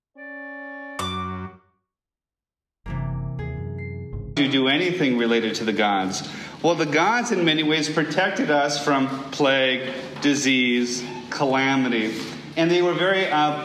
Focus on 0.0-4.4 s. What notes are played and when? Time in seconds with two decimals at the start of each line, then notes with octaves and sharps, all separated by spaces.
0.17 C#4 D5
0.99 F#2 F#4 D6
2.86 F#1 C3 E3 A#3
3.39 D#2 G#4
3.57 F#2
3.78 C7
4.13 G1 C#2 G#2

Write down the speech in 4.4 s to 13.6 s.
you do anything related to the gods? Well, the gods, in many ways, protected us from plague, disease, calamity. And they were very uh,